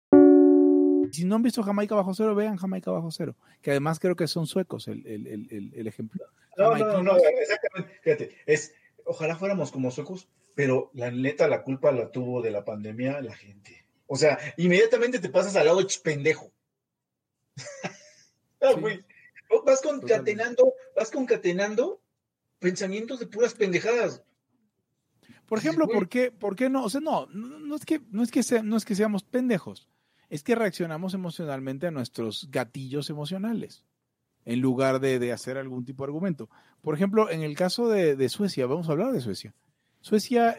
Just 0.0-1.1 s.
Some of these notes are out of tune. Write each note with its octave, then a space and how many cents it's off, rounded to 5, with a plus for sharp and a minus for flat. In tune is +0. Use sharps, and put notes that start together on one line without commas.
D4 -35 F#4 -10